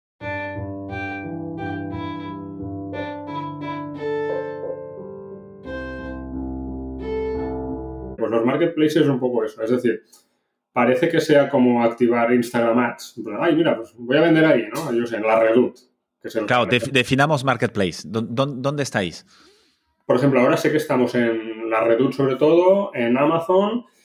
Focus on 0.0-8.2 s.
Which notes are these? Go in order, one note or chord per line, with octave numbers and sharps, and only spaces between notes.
G2 D4
G2
G2 G4
E3
G2 G4
G2 E4
G3
G2
D4 C5
D3 E4
D4 E4
D4 A4
C5
C5
G3
G3
C2 C5
C2
C2
G3
G3 A4
C2
C2
G3